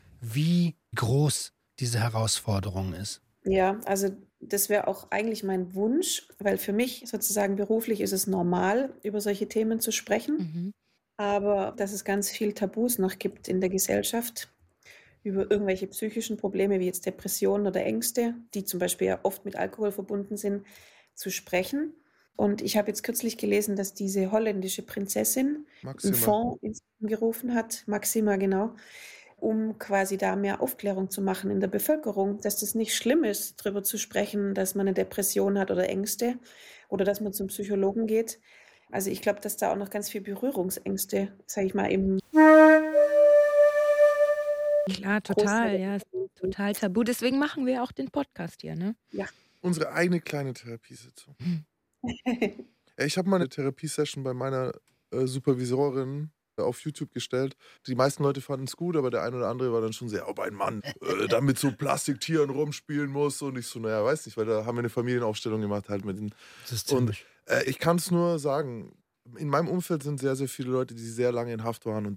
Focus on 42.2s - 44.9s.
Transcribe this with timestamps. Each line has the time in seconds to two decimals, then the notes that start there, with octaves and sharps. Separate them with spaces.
42.34 D#4
42.93 D5